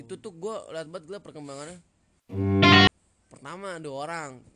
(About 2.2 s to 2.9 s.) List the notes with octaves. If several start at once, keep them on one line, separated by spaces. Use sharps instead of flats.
G2
F4
F#4